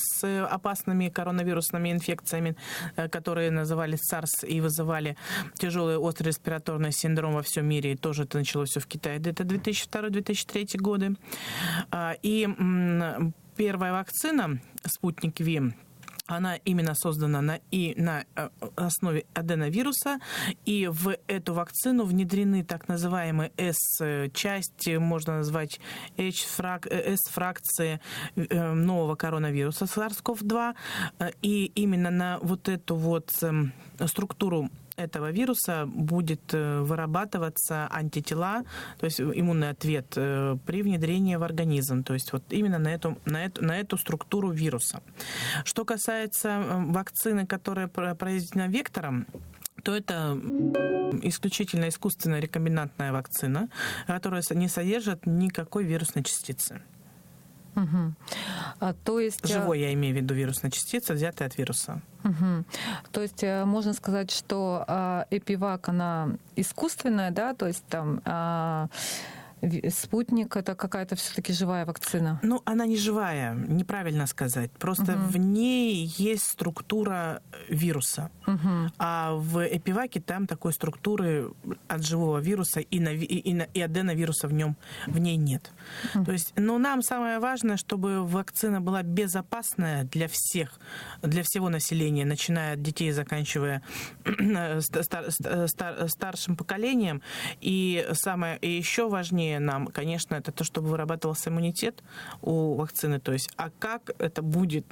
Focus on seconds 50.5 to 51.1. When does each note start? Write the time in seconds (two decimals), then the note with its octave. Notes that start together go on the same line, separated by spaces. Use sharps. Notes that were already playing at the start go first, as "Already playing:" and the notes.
Already playing: C#4
50.59 D3
50.74 F#4 C#5
50.89 F#4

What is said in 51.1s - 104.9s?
исключительно искусственная рекомбинантная вакцина, которая не содержит никакой вирусной частицы. Угу. А, то есть... Э, Живой, я имею в виду вирусная частица, взятая от вируса. Угу. То есть э, можно сказать, что а, эпивак, она искусственная, да, то есть там а, спутник это какая-то все-таки живая вакцина? Ну, она не живая, неправильно сказать. Просто угу. в ней есть структура вируса. Угу. А в эпиваке там такой структуры от живого вируса и, на, и, и, и аденовируса в нем в ней нет. Угу. То есть, но нам самое важное, чтобы вакцина была безопасная для всех, для всего населения, начиная от детей, заканчивая стар, стар, старшим поколением. И самое и еще важнее нам, конечно, это то, чтобы вырабатывался иммунитет у вакцины. То есть, а как это будет